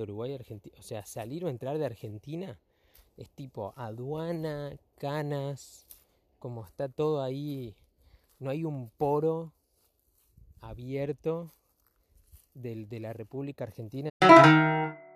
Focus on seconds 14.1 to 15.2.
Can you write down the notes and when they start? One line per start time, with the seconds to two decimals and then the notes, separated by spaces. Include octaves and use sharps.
14.22 F#3
14.29 E4
14.36 C#3
14.44 D#3